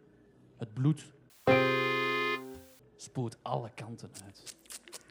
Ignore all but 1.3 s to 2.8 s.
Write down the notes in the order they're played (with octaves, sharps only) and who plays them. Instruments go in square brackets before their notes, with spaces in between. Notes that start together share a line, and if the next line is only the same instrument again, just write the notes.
[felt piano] C3 D7 [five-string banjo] C4 [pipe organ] F4 G#4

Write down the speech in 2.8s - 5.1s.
spoot alle kanten uit.